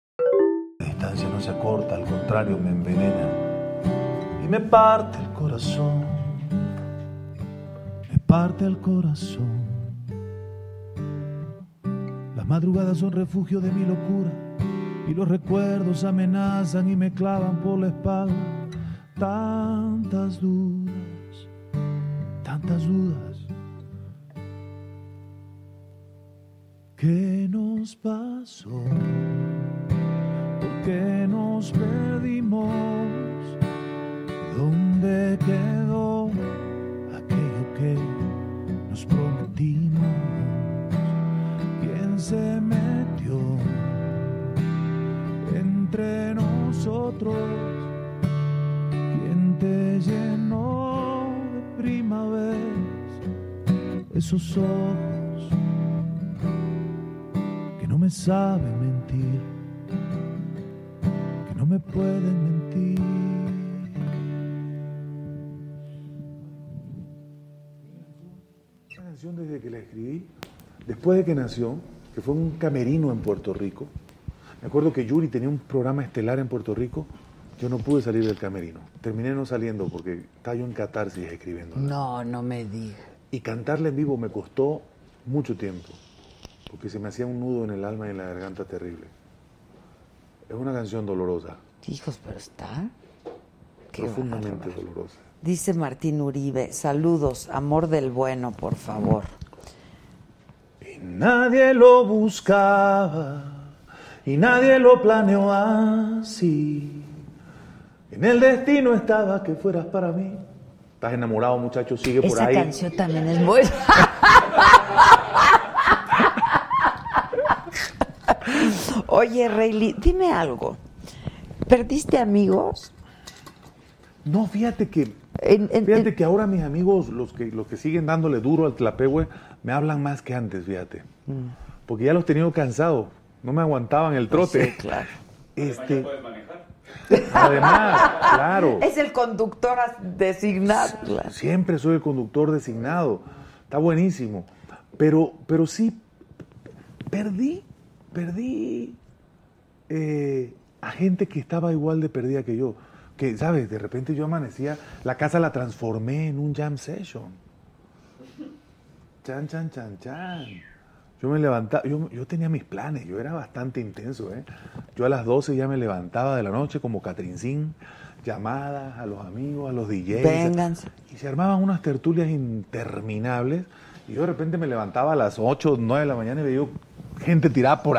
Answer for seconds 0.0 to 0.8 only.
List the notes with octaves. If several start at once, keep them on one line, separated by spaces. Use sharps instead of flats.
B4
C#5
G4
E4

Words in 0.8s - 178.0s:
distancia no se acorta, al contrario, me envenena. Y me parte el corazón. me parte el corazón. Las madrugadas son refugio de mi locura y los recuerdos amenazan y me clavan por la espalda. Tantas dudas, tantas dudas. ¿Qué nos pasó? ¿Por qué nos perdimos? ¿Dónde quedó aquello que nos prometimos? ¿Quién se metió entre nosotros? ¿Quién te llenó de primaveras esos ojos que no me saben mentir? Que no me pueden mentir. Esta canción desde que la escribí, después de que nació, que fue un camerino en Puerto Rico, me acuerdo que Yuri tenía un programa estelar en Puerto Rico, yo no pude salir del camerino. Terminé no saliendo porque estaba yo en catarsis escribiendo. No, no me digas. Y cantarla en vivo me costó mucho tiempo, porque se me hacía un nudo en el alma y en la garganta terrible. Es una canción dolorosa, Hijos, pero está. Qué profundamente dolorosa. Dice Martín Uribe, saludos, amor del bueno, por favor. Nadie lo buscaba y nadie lo planeó así. En el destino estaba que fueras para mí. Estás enamorado, muchacho, sigue por Esa ahí. canción también es buena. Oye, Rayleigh, dime algo. ¿Perdiste amigos? No, fíjate que fíjate que ahora mis amigos, los que los que siguen dándole duro al tlapehue, me hablan más que antes, fíjate. Mm. Porque ya los he tenido cansados, no me aguantaban el trote. Sí, claro. Este, además, claro. Es el conductor designado. Siempre soy el conductor designado. Está buenísimo. Pero, pero sí, perdí, perdí eh, a gente que estaba igual de perdida que yo. Que, ¿sabes? De repente yo amanecía, la casa la transformé en un jam session. Chan, chan, chan, chan. Yo me levantaba, yo, yo tenía mis planes, yo era bastante intenso, ¿eh? Yo a las 12 ya me levantaba de la noche como Catrincín, llamadas a los amigos, a los DJs. Vénganse. Y se armaban unas tertulias interminables. Y yo de repente me levantaba a las 8, 9 de la mañana y veía gente tirada por